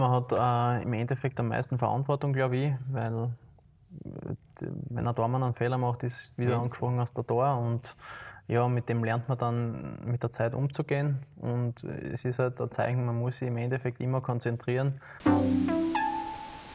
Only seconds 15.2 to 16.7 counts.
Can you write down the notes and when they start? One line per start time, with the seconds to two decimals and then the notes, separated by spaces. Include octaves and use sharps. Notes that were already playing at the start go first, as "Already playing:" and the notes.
15.26 G2 F#3 C4 D4 F#4
15.68 E4
15.95 G#5 A5